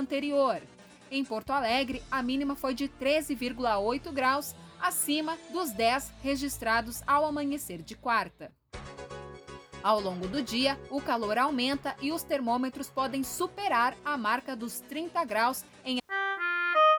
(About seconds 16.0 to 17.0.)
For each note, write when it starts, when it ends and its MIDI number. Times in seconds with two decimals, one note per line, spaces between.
16.10 16.33 67
16.39 16.70 65
16.75 16.92 75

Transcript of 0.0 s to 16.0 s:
anterior. Em Porto Alegre, a mínima foi de 13,8 graus, acima dos 10 registrados ao amanhecer de quarta. Ao longo do dia, o calor aumenta e os termômetros podem superar a marca dos 30 graus em